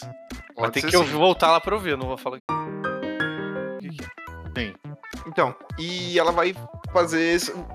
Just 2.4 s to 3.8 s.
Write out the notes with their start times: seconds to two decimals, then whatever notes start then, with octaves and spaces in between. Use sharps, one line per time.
2.49 D#3 A#5 D6
2.67 G3
2.84 C4 D#6 G6
3.03 D#4
3.20 D#3 F6 G#6
3.38 G3
3.55 C4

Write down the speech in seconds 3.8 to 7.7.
que que é. Sim. Então, e ela vai fazer esse,